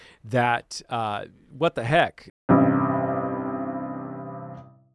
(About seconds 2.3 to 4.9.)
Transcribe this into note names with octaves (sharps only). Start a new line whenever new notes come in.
A1 G2 C3